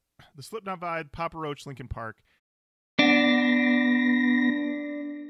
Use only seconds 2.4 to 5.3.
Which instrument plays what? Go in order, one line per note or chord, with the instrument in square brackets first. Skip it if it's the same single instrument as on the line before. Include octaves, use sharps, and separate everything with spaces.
[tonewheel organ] B3 A#6 [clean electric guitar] D4